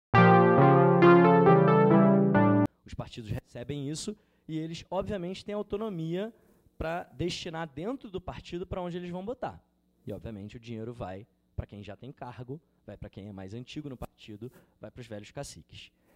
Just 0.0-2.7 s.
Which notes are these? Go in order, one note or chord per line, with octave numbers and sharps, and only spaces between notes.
A#2 F3 G4
C#3 F3
C#3 F3 F4
A4
C#3 E3 G3 G4
A4
C#3 E3 G3 E4
A2 G3 D4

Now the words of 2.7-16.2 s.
Os partidos recebem isso e eles, obviamente, têm autonomia para destinar dentro do partido para onde eles vão botar. E, obviamente, o dinheiro vai para quem já tem cargo, vai para quem é mais antigo no partido, vai para os velhos caciques.